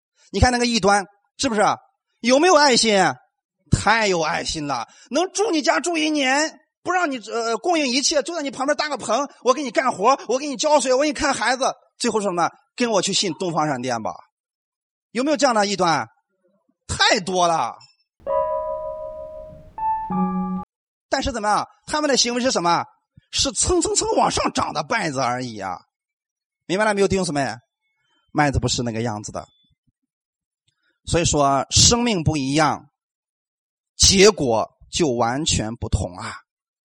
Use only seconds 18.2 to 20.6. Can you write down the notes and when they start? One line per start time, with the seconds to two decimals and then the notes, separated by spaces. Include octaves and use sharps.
18.27 C#5 D#5 B5
19.78 A5
20.10 F#3 G#5 D6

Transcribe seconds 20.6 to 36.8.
但是怎么样？他们的行为是什么？是蹭蹭蹭往上涨的麦子而已啊！明白了没有，弟兄姊妹？麦子不是那个样子的。所以说，生命不一样，结果就完全不同啊。